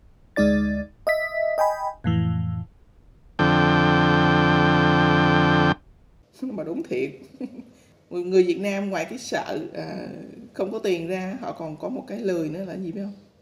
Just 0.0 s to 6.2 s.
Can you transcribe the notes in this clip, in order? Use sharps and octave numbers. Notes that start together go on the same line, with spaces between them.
D2 G#3 D#4 D5 A6
D#5 E5 B6
D#5 G5 G#5 B5
F2 A2 E3
F2 D3 G5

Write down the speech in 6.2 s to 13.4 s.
mà đúng thiệt. Người Việt Nam ngoài cái sợ à, không có tiền ra họ còn có một cái lười nữa là gì biết không?